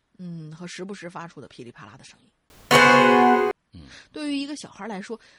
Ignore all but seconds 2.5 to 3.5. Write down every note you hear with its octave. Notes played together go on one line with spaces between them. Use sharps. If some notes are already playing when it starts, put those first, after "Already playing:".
B3 F#4 G#4 C5